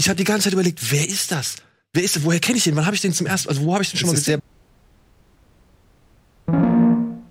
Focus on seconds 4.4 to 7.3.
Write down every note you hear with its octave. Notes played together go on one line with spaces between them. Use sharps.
E3 F3 A#3 C#4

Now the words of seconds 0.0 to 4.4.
Ich habe die ganze Zeit überlegt, wer ist das? Wer ist das? Woher kenne ich den? Wann habe ich den zum ersten? Also wo habe ich den schon Das mal ist der gesehen?